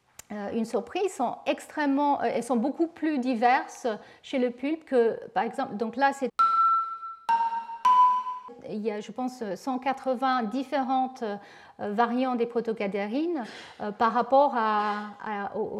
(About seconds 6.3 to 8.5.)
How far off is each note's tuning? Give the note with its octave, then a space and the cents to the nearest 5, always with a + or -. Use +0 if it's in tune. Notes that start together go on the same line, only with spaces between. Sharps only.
E6 +30
A#5 -20
B5 +20